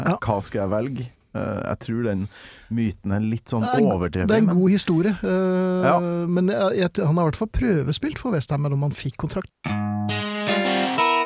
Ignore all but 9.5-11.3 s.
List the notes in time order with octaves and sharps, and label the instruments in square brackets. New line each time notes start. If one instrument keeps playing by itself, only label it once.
[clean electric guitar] D#2 G#2
[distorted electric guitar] G#3
[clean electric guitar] G3 F4
[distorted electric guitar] C4 F#4
[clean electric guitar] B3 E4 [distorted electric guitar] A#4